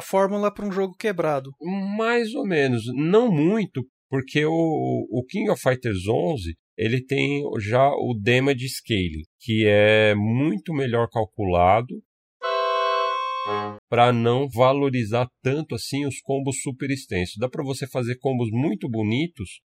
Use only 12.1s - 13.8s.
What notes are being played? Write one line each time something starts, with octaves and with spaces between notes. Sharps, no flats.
G4 B4 C5 E5 C#6
G#2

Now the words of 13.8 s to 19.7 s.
para não valorizar tanto assim os combos super extensos. Dá para você fazer combos muito bonitos